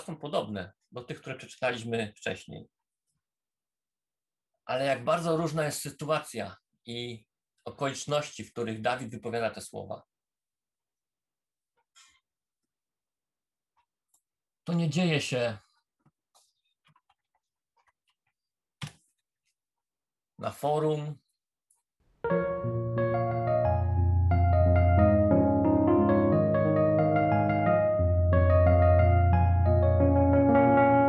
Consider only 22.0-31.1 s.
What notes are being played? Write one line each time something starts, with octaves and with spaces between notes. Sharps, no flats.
A#4
F3 C#5
A#2
A#2 C#5
F5
A#2 F5
D#5
F2 G#5
F2
F2 F5
D#5
F2
F5
G#2 D#5
F3 C#4
F3 D#4
F4
G#2
C#5
D#3 D#5
C#5
D#3
D#5
D#3 F5
F5
G#2 G#5
F5
F3 D#5
F2
F2 C#5
D#5
F2 F5
D#5
A#2 F5
F3 G#5
A#2 D#5
C#5
F3 C#4
C#4
A#2 C#4
A#3
C#4
A#2
C#4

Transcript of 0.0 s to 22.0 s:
są podobne do tych, które przeczytaliśmy wcześniej. Ale jak bardzo różna jest sytuacja i okoliczności, w których Dawid wypowiada te słowa. To nie dzieje się na forum.